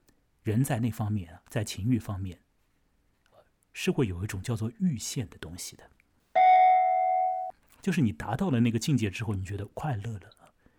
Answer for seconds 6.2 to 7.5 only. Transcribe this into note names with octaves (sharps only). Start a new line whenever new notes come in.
E5 F#5 C7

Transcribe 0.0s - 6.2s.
人在那方面啊，在情欲方面，是会有一种叫做欲限的东西的。